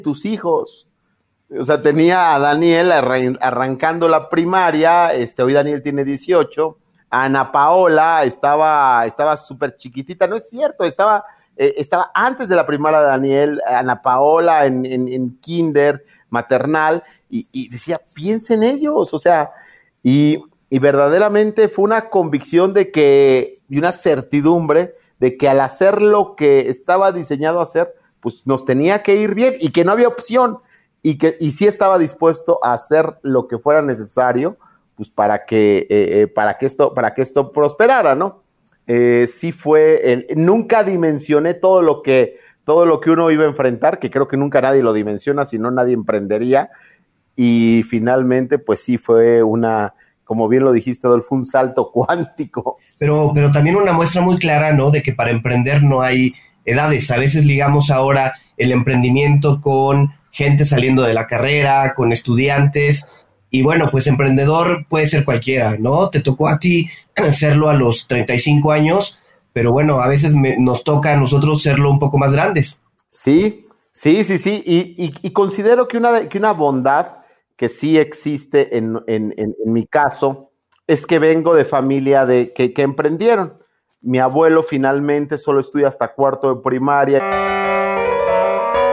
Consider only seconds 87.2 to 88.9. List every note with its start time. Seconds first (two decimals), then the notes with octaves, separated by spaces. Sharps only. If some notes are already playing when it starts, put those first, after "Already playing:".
Already playing: G3 C#5 E5
87.32 D5 F#5
87.47 D5 F#5
87.64 C#5 E5
87.97 A#4
88.05 B4
88.11 C#5
88.19 D5
88.27 F#3 C#5 E5
88.42 G3
88.59 A#3
88.74 B3 A#4 C#5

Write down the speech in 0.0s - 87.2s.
tus hijos. O sea, tenía a Daniel arrancando la primaria, este, hoy Daniel tiene 18, Ana Paola estaba estaba súper chiquitita, no es cierto, estaba, eh, estaba antes de la primaria de Daniel, Ana Paola en, kinder, maternal, y, decía, piensen en ellos, o sea, y, verdaderamente fue una convicción de que, y una certidumbre de que al hacer lo que estaba diseñado a hacer, pues nos tenía que ir bien y que no había opción y que y sí estaba dispuesto a hacer lo que fuera necesario pues para que, eh, eh, para que, esto, para que esto prosperara, ¿no? Eh, sí fue, nunca dimensioné todo lo, que, todo lo que uno iba a enfrentar, que creo que nunca nadie lo dimensiona, si no nadie emprendería, y finalmente, pues sí fue una, como bien lo dijiste, Adolfo, un salto cuántico. Pero, pero también una muestra muy clara, ¿no? De que para emprender no hay edades. A veces ligamos ahora el emprendimiento con gente saliendo de la carrera, con estudiantes, y bueno, pues emprendedor puede ser cualquiera, ¿no? Te tocó a ti serlo a los 35 años, pero bueno, a veces nos toca a nosotros serlo un poco más grandes. Sí, sí, sí, sí. Y, considero que una, que una bondad que sí existe en, mi caso es que vengo de familia de, que, que emprendieron. Mi abuelo finalmente solo estudia hasta cuarto de primaria